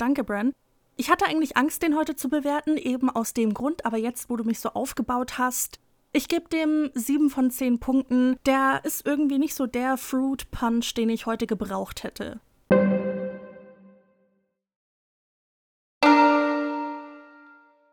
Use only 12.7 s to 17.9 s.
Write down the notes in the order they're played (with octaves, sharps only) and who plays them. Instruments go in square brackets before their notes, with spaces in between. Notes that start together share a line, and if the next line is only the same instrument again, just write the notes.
[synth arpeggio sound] G3 C5
[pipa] D4 A#4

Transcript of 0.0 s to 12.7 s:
Danke, Bran. Ich hatte eigentlich Angst, den heute zu bewerten, eben aus dem Grund, aber jetzt, wo du mich so aufgebaut hast, ich gebe dem sieben von zehn Punkten. Der ist irgendwie nicht so der Fruit Punch, den ich heute gebraucht hätte.